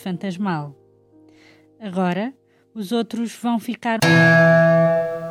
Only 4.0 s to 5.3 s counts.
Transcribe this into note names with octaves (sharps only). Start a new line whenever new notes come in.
E3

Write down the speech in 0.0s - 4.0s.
fantasmal. Agora, os outros vão ficar